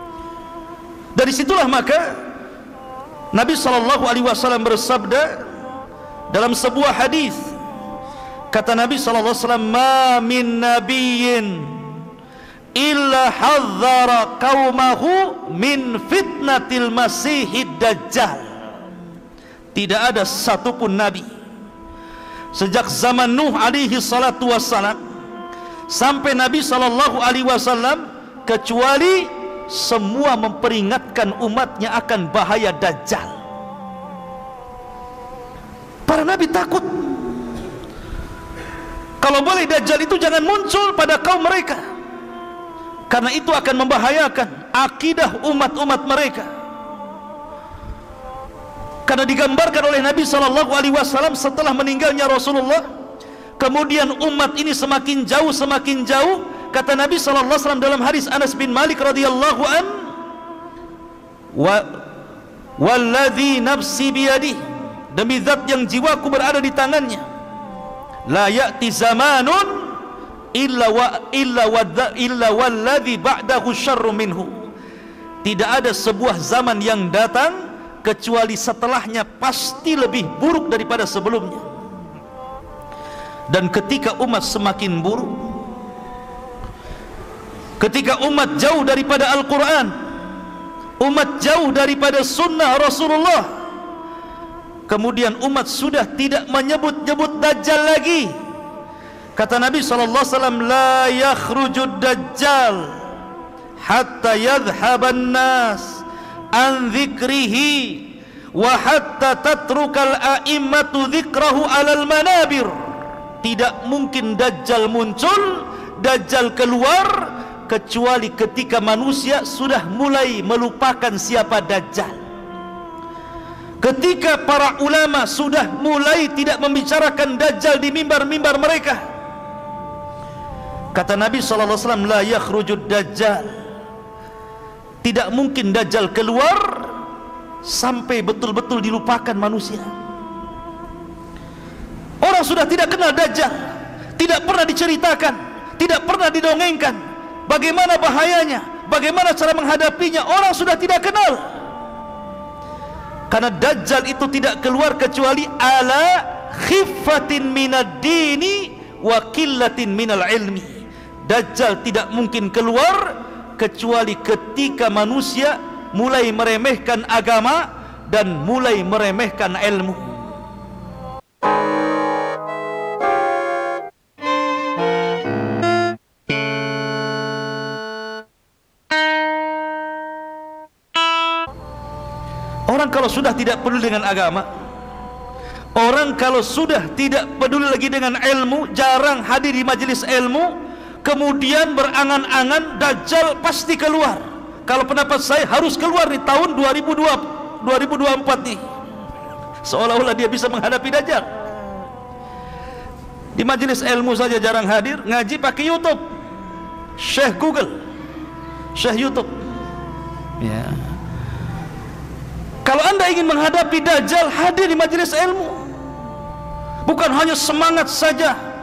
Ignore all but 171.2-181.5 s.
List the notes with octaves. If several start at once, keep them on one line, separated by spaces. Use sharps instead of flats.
D#3 G#3 A#4 B4 C#5 D5
E5
F4 G4 C#5 F5
D4 C5
F3 A#4 F#5
C#2 A2
F4
C#3 A3 F#6
D#4
E4